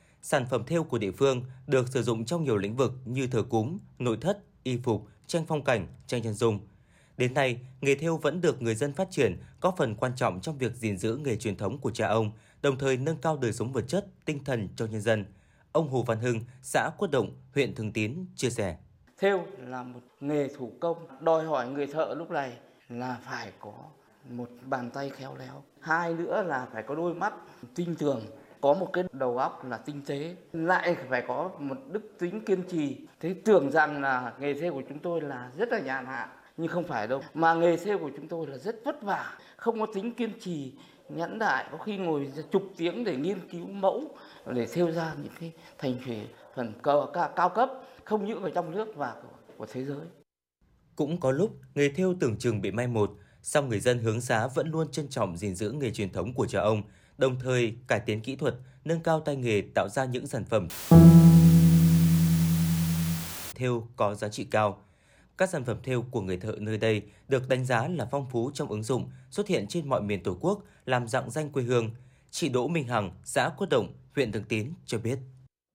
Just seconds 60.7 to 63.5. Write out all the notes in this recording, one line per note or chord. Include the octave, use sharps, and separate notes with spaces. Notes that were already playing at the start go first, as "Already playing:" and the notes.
F2 E3